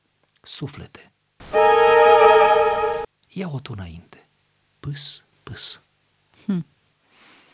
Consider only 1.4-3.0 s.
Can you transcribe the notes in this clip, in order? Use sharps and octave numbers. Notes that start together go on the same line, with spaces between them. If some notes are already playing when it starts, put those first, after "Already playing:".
A4 A#4 D#5 G#5